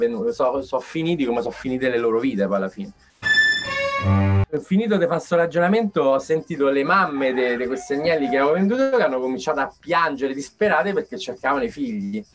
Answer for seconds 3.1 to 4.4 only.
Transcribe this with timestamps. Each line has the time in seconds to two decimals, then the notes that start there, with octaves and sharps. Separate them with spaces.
3.25 A6
3.68 C#5
4.03 G2